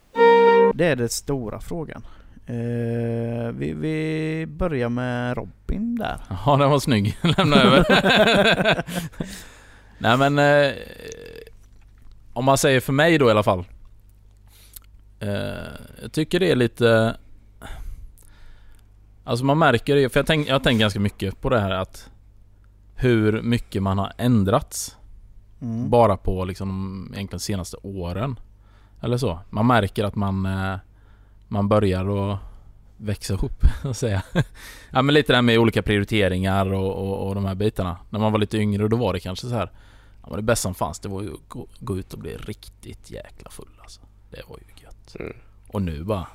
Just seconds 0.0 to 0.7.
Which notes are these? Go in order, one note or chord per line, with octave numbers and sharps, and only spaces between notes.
G3 C4 A#4